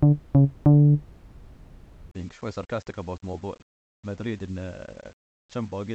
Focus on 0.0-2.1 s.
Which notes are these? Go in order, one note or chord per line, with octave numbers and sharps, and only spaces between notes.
D3
C#3
D3